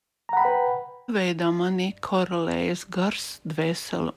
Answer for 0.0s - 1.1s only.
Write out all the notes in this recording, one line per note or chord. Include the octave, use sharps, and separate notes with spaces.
B4 F#5 G5 A#5 B5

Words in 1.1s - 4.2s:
veidā manī korelējas gars, dvēsele